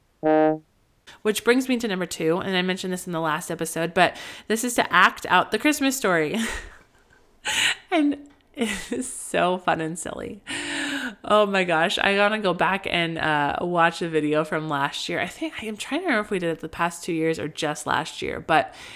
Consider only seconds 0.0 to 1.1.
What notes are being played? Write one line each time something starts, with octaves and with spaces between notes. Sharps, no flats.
D#3